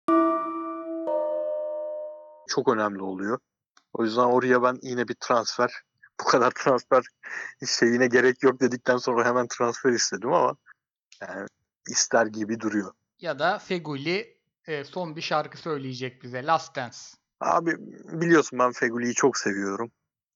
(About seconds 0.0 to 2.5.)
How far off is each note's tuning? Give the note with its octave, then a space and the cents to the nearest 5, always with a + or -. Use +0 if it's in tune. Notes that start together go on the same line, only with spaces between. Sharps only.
E4 +0 E5 -20 D6 +0
C5 +0 D#5 -45 A#5 +0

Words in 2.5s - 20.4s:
çok önemli oluyor. O yüzden oraya ben yine bir transfer, bu kadar transfer şeyine gerek yok dedikten sonra hemen transfer istedim ama yani ister gibi duruyor. Ya da Feguli e, son bir şarkı söyleyecek bize. Last Dance. Abi biliyorsun ben Feguli'yi çok seviyorum.